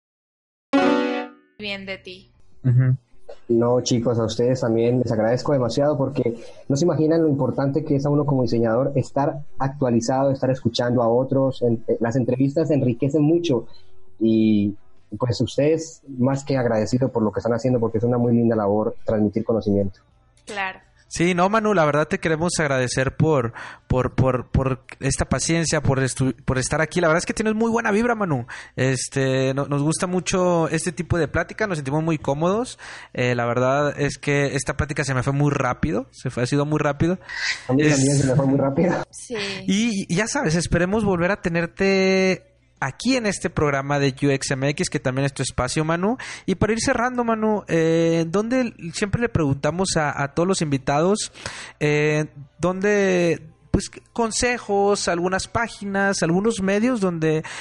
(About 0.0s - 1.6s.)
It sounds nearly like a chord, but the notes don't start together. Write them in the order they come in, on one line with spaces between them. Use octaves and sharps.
C#4 F#4 B3 D4